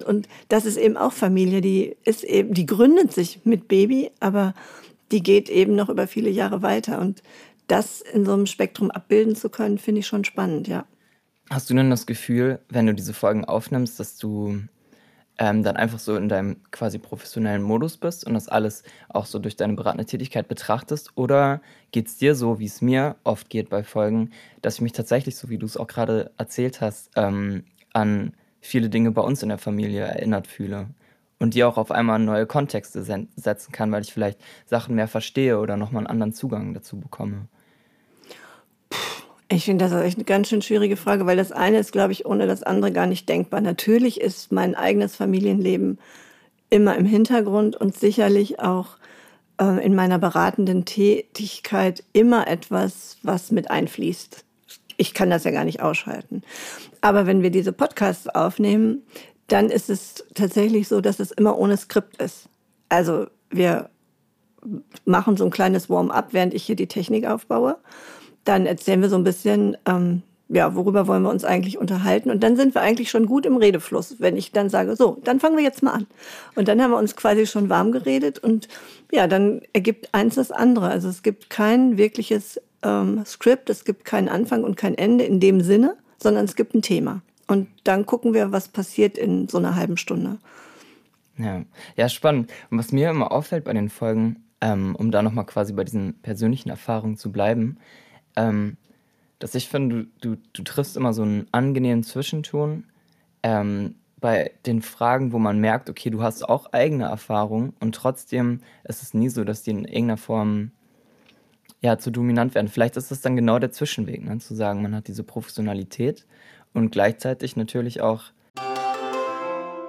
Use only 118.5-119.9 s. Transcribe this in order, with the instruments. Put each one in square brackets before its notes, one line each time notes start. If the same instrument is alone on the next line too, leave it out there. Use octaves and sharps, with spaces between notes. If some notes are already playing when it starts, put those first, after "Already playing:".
[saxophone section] C3 [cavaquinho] G4
[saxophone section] C4
[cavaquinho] G4
[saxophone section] C4
[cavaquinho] A4
[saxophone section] C3
[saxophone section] C4 [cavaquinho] C5
[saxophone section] E4
F3
E4
E4